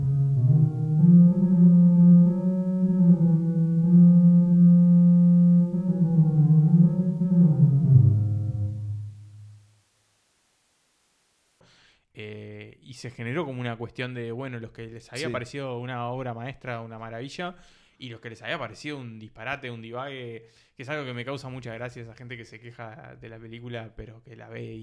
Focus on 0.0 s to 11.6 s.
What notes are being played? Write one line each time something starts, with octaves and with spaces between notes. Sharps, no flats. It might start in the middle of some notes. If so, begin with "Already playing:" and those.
Already playing: C#3
B2
D3
D#3
F3
F#3
F#3
F3
F3
F#3
F#3
F3
E3
E3
F3
F3
F#3
E3
E3
D#3
D#3
D3
D#3
F3
F#3
F#3
F3
D#3
C#3
C#3
C3
G#2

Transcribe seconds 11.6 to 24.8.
eh, y se generó como una cuestión de, bueno, los que les había Sí. parecido una obra maestra, una maravilla, y los que les había parecido un disparate, un divague, que es algo que me causa mucha gracia, esa gente que se queja de la película, pero que la ve